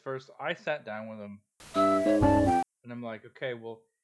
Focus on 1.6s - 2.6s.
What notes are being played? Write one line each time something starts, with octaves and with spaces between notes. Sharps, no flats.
G2 E5 E6
G#2 C#5
D1 G2 C#4 D5 A5
F2 G5